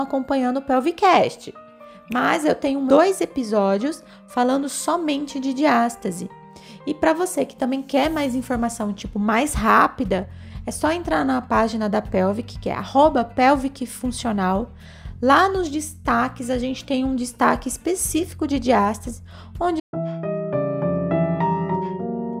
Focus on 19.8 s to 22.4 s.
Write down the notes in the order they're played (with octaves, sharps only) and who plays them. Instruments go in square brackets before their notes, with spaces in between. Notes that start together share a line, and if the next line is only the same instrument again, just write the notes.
[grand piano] E3 E5
G3 D#5
C#3 D5
F2 D5
E3 E5
G3 A#5
F#3 A#5
A#3